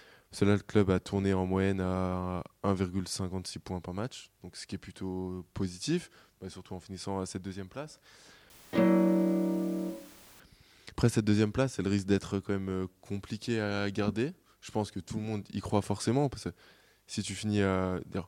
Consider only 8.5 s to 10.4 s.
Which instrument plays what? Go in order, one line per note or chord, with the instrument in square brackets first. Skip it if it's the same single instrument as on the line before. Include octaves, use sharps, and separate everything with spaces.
[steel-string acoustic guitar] F#3 A#3 D4 E4 D#5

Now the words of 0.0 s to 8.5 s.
Cela, le club a tourné en moyenne à 1,56 points par match, donc ce qui est plutôt positif, bah, surtout en finissant à cette deuxième place.